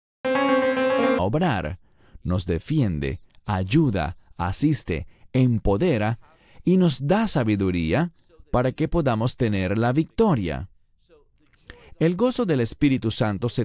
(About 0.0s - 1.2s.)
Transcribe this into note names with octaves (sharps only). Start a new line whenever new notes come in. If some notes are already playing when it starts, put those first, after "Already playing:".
C4
C#4
C4
C4
C4
C#4
A#3
C4